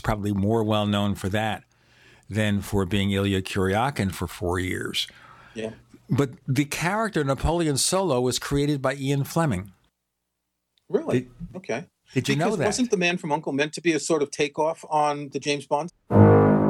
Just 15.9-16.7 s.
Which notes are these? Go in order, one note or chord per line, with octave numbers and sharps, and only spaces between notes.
G#1